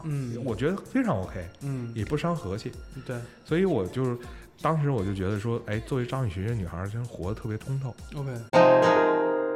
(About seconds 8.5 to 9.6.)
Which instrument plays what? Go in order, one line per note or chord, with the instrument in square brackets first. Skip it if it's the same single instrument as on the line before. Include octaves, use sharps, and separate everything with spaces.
[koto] C3 F3 G#3 D#4 G#4 [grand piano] C5
[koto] C3 F3 G#3 D#4 G#4 [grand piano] A#4
[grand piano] A#4